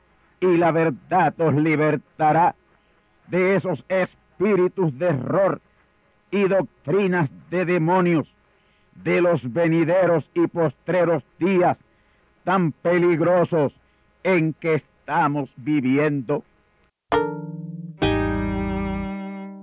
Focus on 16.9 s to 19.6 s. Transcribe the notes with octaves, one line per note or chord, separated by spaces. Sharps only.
D#3 F3 D4 A4 A#4
G#1 E2 G3 D#4 G4 G#5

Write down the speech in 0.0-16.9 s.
y la verdad os libertará de esos espíritus de error y doctrinas de demonios de los venideros y postreros días tan peligrosos en que estamos viviendo,